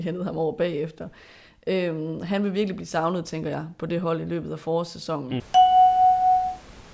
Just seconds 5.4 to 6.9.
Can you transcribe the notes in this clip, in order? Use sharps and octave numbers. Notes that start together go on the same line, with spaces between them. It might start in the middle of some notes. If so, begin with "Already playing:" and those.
F#5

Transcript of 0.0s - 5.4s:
hentede ham over bagefter. Øh, han vil virkelig blive savnet, tænker jeg, på det hold i løbet af forårssæsonen.